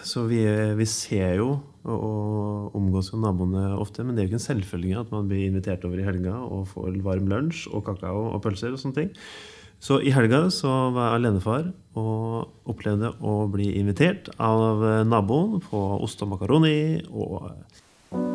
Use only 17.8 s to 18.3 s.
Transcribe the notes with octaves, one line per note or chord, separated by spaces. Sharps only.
F#3 B3 D4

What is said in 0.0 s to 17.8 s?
Så vi, vi ser jo og, og omgås jo naboene ofte. Men det er jo ikke en selvfølge at man blir invitert over i helga og får varm lunsj og kakao og pølser og sånne ting. Så i helga så var jeg alenefar og opplevde å bli invitert av naboen på ost og makaroni og,